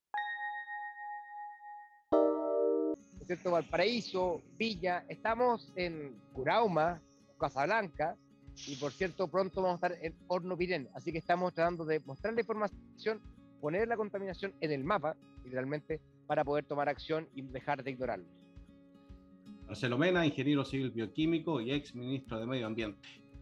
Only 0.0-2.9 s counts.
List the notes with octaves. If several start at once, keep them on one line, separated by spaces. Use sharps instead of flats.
G#5 A#6
D#4 G4 A#4 D5 E5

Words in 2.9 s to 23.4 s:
¿cierto? Valparaíso, Viña, estamos en Curauma, Casablanca, y por cierto, pronto vamos a estar en Horno Pirén, así que estamos tratando de mostrar la información, poner la contaminación en el mapa, literalmente, para poder tomar acción y dejar de ignorarlo. Marcelo Mena, ingeniero civil bioquímico y ex ministro de Medio Ambiente.